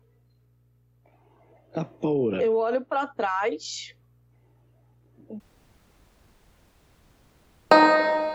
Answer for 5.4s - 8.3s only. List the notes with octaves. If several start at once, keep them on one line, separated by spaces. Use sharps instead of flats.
D#4